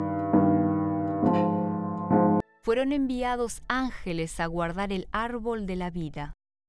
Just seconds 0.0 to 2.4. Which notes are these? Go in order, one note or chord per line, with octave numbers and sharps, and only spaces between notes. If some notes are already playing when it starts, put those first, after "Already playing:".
Already playing: G2 D#3
G2 D#3
G#2 F3
G#2 F3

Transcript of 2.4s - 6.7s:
fueron enviados ángeles a guardar el árbol de la vida.